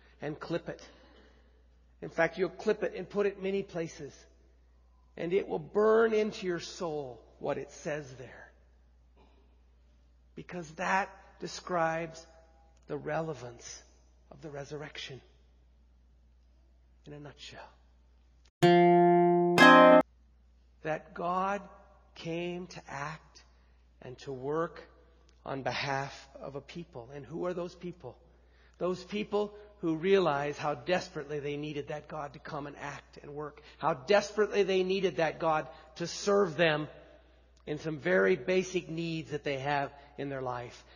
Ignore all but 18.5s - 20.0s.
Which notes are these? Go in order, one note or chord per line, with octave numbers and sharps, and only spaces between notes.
F3
C4 D4 C5 D#5 G#5 D#6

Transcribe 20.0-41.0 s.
That God came to act and to work on behalf of a people. And who are those people? Those people who realize how desperately they needed that God to come and act and work. How desperately they needed that God to serve them in some very basic needs that they have in their life.